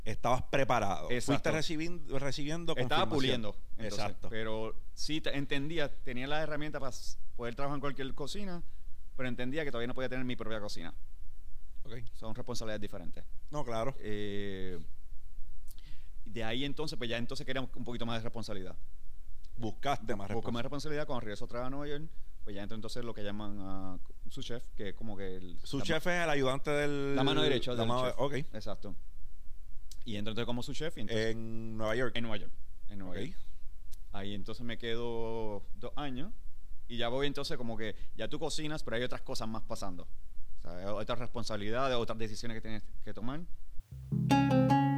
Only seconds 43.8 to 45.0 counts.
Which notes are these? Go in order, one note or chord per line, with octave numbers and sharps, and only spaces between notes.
C2
C3 E3 G#3
C2 C#4
C3 E3 G#3 C4
C#3 C#4